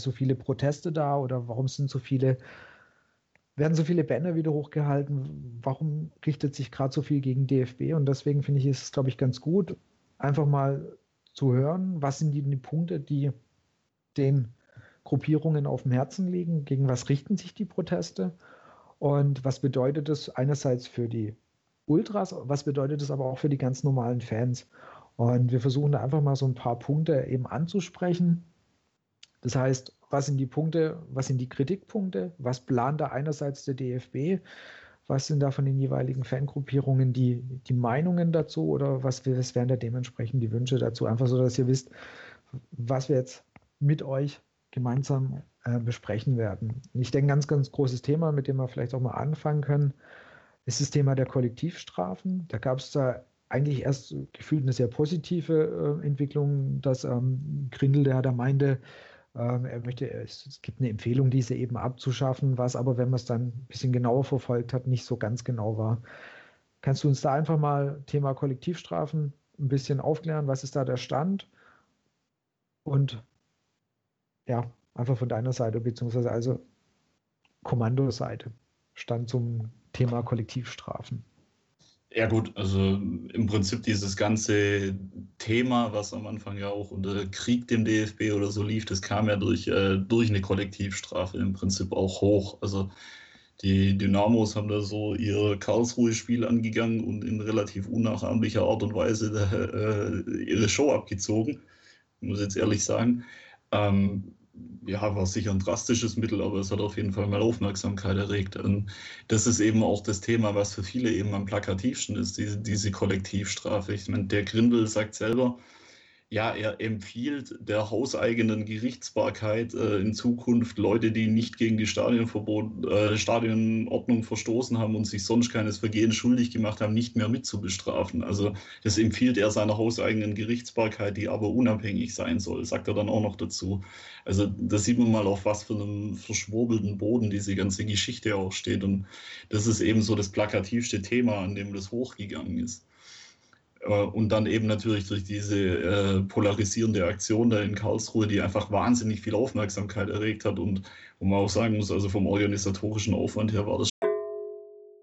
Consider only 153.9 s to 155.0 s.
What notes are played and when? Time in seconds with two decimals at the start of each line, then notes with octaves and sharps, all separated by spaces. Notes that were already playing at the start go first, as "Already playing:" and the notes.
154.02 F#4 G#4 E5